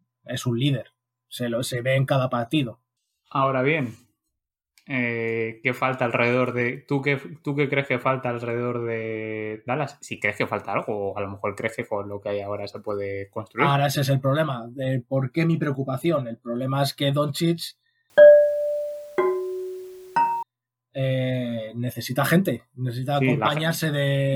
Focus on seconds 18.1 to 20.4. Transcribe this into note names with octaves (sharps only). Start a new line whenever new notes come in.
D5
F#4
A#5